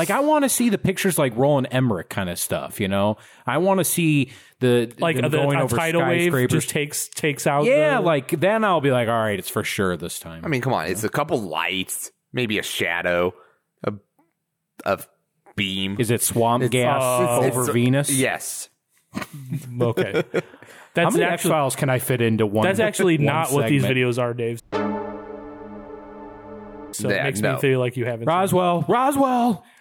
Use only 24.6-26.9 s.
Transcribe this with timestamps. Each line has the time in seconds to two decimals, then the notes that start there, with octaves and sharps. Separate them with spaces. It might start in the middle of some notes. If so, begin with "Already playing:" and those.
24.72 G#2 G#3 D4 A4